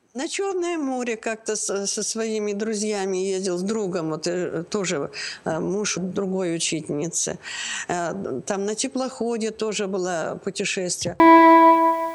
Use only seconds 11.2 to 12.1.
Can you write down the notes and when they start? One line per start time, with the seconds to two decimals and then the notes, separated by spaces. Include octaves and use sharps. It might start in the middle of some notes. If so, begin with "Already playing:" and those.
Already playing: E4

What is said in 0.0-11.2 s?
На Черное море как-то со, со своими друзьями ездил, с другом, вот э, тоже э, муж другой учительницы. Э, там на теплоходе тоже было путешествие.